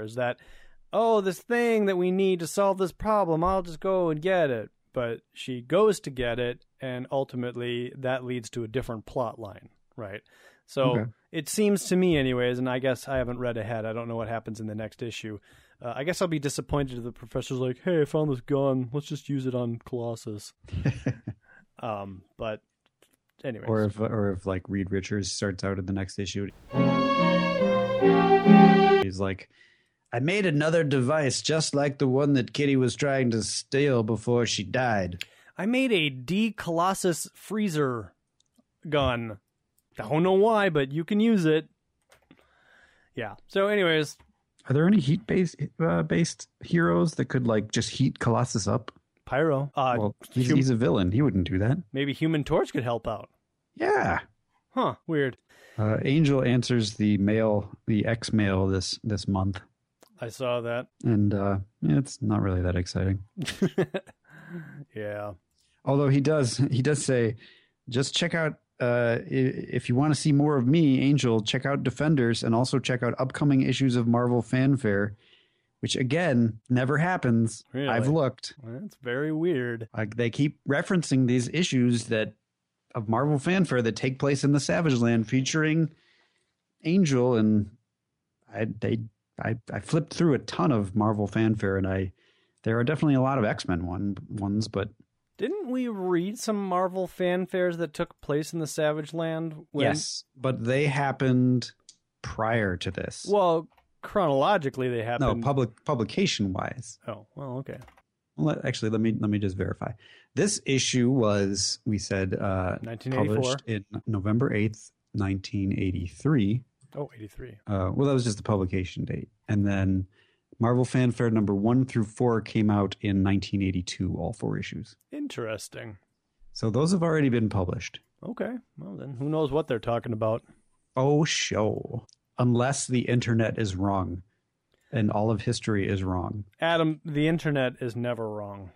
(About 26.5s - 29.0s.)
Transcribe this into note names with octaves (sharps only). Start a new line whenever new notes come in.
C3 F3 A3 C#4 C#5
F3 A#3 D#4
A#2 G3 A#3 C5
F3 A#3 C#4 G4
F3 G#3 C#4 G4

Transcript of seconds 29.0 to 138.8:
he's like, I made another device just like the one that Kitty was trying to steal before she died. I made a D Colossus freezer gun. I Don't know why, but you can use it. Yeah. So, anyways, Are there any heat based uh, based heroes that could like just heat Colossus up? Pyro. Uh, Well, he's, hum- he's a villain. He wouldn't do that. maybe Human Torch could help out. Yeah. Huh. Weird. Uh, Angel answers the mail, the X mail this this month, I saw that. and uh, it's not really that exciting. Yeah. Although he does, he does say, just check out. Uh, if you want to see more of me, Angel, check out Defenders and also check out upcoming issues of Marvel Fanfare, which again never happens. Really? I've looked. That's very weird. Like they keep referencing these issues that of Marvel Fanfare that take place in the Savage Land, featuring Angel, and I they I, I flipped through a ton of Marvel Fanfare, and I there are definitely a lot of X Men one ones, but Didn't we read some Marvel fanfares that took place in the Savage Land? When, yes, but they happened prior to this. Well, chronologically, they no, happened. public publication wise. oh, well, okay. Well, actually, let me let me just verify. This issue was we said uh, 1984. published in November eighth, nineteen eighty three. Oh, 83. Uh, well, that was just the publication date, and then Marvel Fanfare number one through four came out in 1982, all four issues. Interesting. So those have already been published. Okay. Well, then who knows what they're talking about? Oh, show! Unless the internet is wrong, and all of history is wrong. Adam, the internet is never wrong.